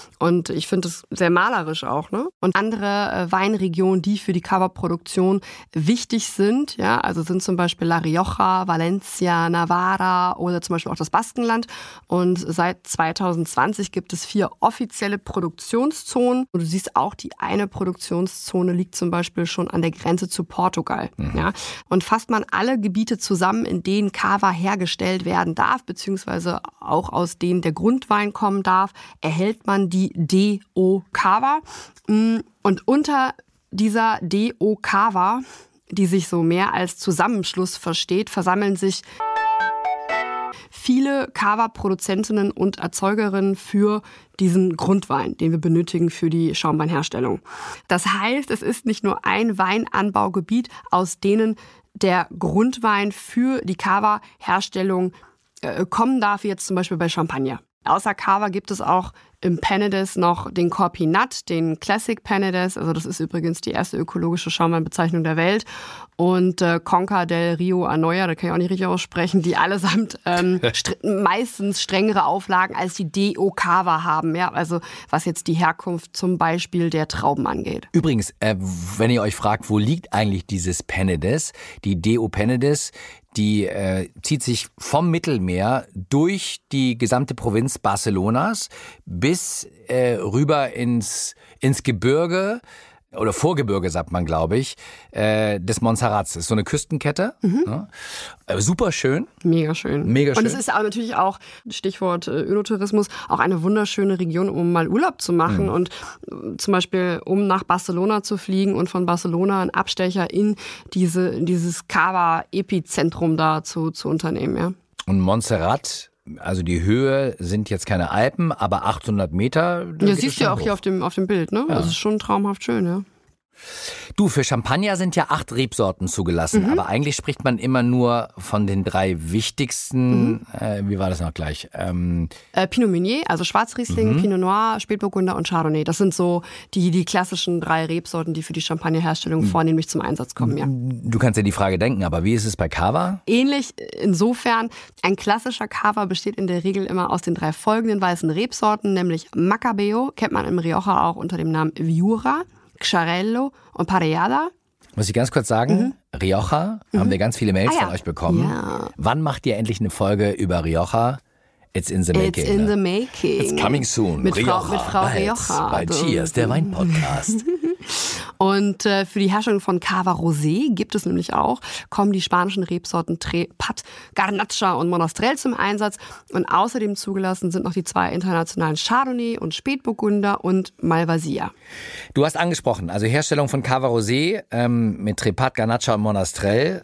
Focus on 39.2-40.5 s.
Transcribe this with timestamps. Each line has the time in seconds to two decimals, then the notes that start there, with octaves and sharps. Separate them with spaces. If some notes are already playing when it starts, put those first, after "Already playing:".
Already playing: D4 F#4 A4
39.36 A5
39.60 G5
39.85 F#5
40.09 B3 F#4 A4 E5